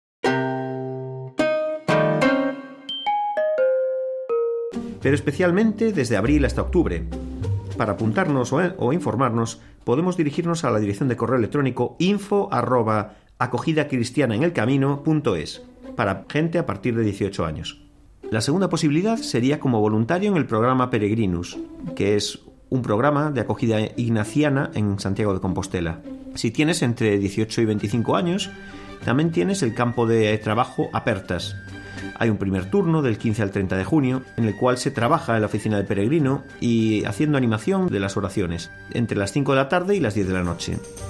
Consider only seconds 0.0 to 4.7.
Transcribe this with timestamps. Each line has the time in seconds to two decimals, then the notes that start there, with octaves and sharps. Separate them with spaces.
0.24 C3 G4 A#4
1.39 D#4
1.88 D#3 F3 G3 A3 D4 D#4
2.21 C4 C#4 D#4 C5 F5
2.89 G7
3.06 G#5
3.37 D#5
3.58 C5
4.29 A#4